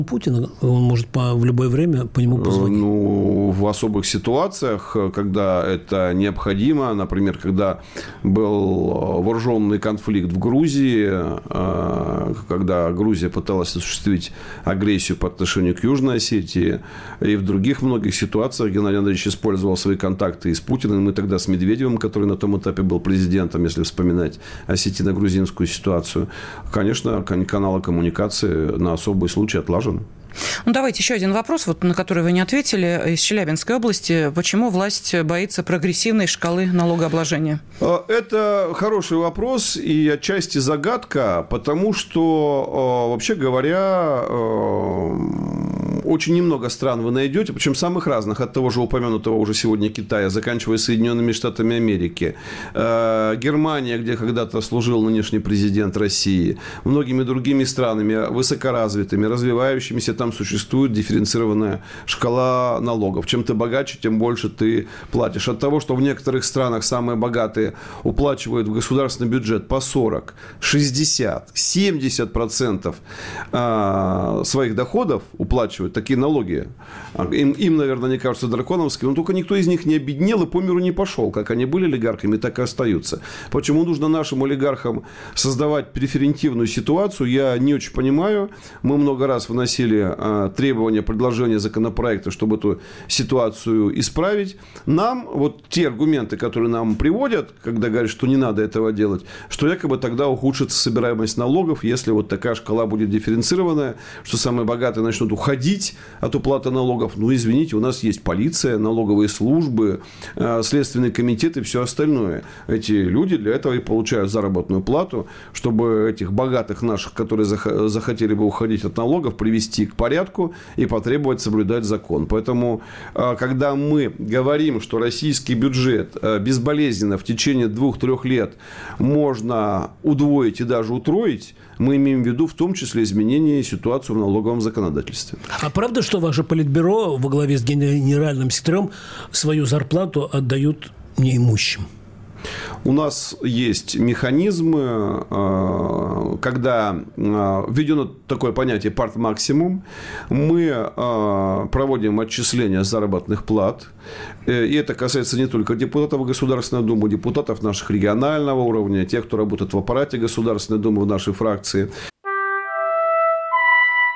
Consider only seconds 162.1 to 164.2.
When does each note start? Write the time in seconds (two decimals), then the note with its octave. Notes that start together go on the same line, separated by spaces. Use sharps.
162.26 G4
162.67 E5
163.54 B5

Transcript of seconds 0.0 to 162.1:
Путина. Он может по, в любое время по нему позвонить. Ну, в особых ситуациях, когда это необходимо, например, когда был вооруженный конфликт в Грузии, э, когда Грузия пыталась осуществить агрессию по отношению отношению к Южной Осетии и в других многих ситуациях Геннадий Андреевич использовал свои контакты и с Путиным, и тогда с Медведевым, который на том этапе был президентом, если вспоминать осетино-грузинскую ситуацию. Конечно, каналы коммуникации на особый случай отлажены. Ну, давайте еще один вопрос, вот, на который вы не ответили. Из Челябинской области. Почему власть боится прогрессивной шкалы налогообложения? А, это хороший вопрос и отчасти загадка, потому что, а, вообще говоря, а, очень немного стран вы найдете, причем самых разных, от того же упомянутого уже сегодня Китая, заканчивая Соединенными Штатами Америки, э, Германия, где когда-то служил нынешний президент России, многими другими странами, высокоразвитыми, развивающимися, там существует дифференцированная шкала налогов. Чем ты богаче, тем больше ты платишь. От того, что в некоторых странах самые богатые уплачивают в государственный бюджет по 40, 60, 70 процентов э, своих доходов, уплачивают такие налоги. А, им, им, наверное, не кажутся драконовскими, но только никто из них не обеднел и по миру не пошел. Как они были олигархами, так и остаются. Почему нужно нашим олигархам создавать преферентивную ситуацию, я не очень понимаю. Мы много раз вносили а, требования, предложения законопроекта, чтобы эту ситуацию исправить. Нам вот те аргументы, которые нам приводят, когда говорят, что не надо этого делать, что якобы тогда ухудшится собираемость налогов, если вот такая шкала будет дифференцированная, что самые богатые начнут уходить от уплаты налогов. Ну, извините, у нас есть полиция, налоговые службы, э, следственный комитет и все остальное. Эти люди для этого и получают заработную плату, чтобы этих богатых наших, которые захотели бы уходить от налогов, привести к порядку и потребовать соблюдать закон. Поэтому, э, когда мы говорим, что российский бюджет э, безболезненно в течение двух-трех лет можно удвоить и даже утроить, мы имеем в виду в том числе изменение ситуации в налоговом законодательстве. А правда, что ваше политбюро во главе с генеральным секретарем свою зарплату отдают неимущим? У нас есть механизмы, э, когда э, введено такое понятие парт максимум, мы э, проводим отчисления заработных плат, и это касается не только депутатов Государственной Думы, депутатов наших регионального уровня, тех, кто работает в аппарате Государственной Думы в нашей фракции.